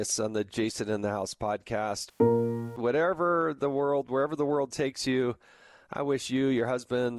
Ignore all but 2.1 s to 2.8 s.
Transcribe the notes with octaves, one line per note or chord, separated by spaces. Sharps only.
A#2 A#4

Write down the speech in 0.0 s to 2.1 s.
us on the Jason in the House podcast.